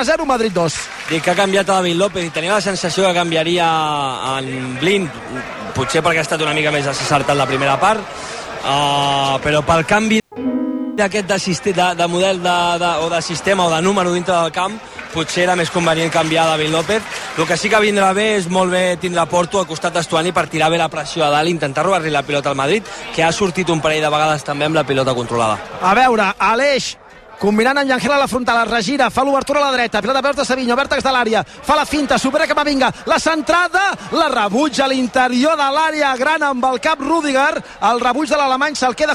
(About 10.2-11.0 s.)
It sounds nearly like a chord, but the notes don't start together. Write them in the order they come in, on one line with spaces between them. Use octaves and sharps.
G#4 B3 C4 D#4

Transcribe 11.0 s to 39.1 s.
d'aquest de, de, de model de, de, o de sistema o de número dintre del camp, potser era més convenient canviar David López. El que sí que vindrà bé és molt bé tindre Porto al costat d'Estuani per tirar bé la pressió a dalt, intentar robar-li la pilota al Madrid, que ha sortit un parell de vegades també amb la pilota controlada. A veure, Aleix combinant amb Llangel a la frontal, es regira, fa l'obertura a la dreta, pilota per de Savinho, vèrtex de l'àrea, fa la finta, supera a Vinga, la centrada, la rebutja a l'interior de l'àrea gran amb el cap Rudiger, el rebuig de l'alemany se'l queda